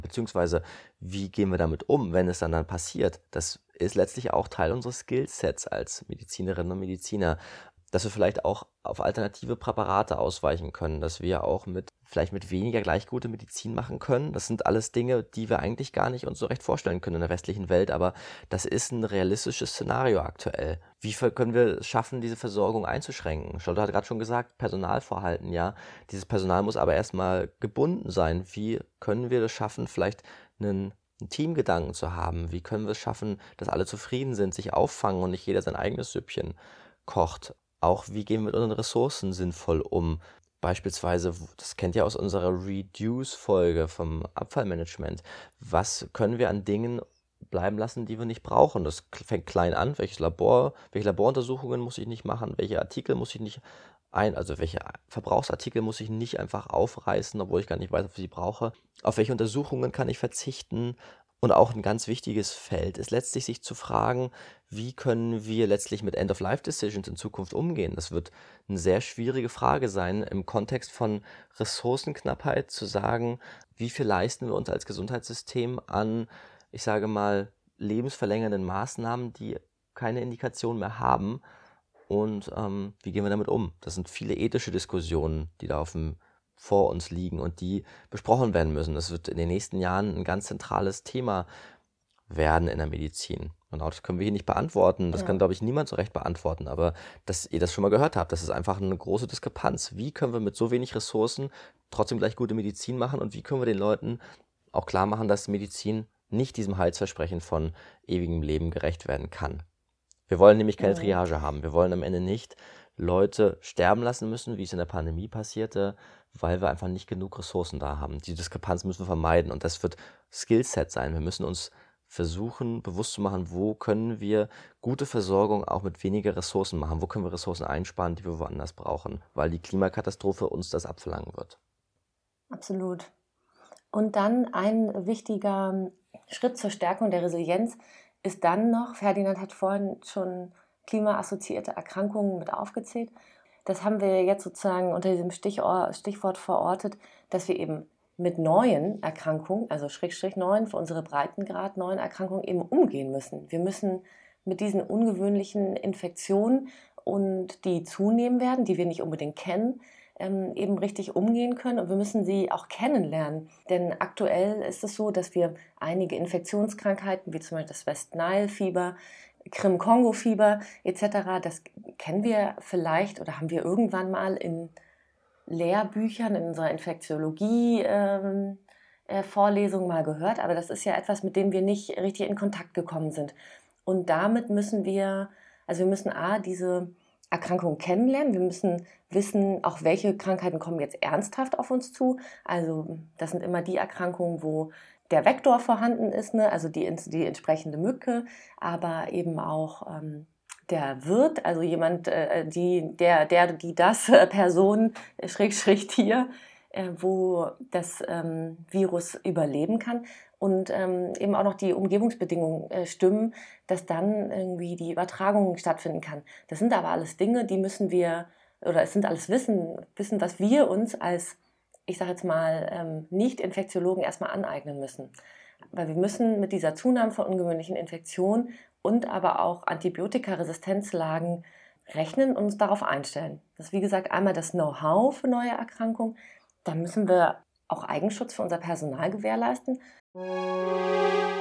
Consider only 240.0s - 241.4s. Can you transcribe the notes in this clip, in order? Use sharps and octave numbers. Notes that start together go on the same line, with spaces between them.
F#3 C#5 G#5
G4 G#4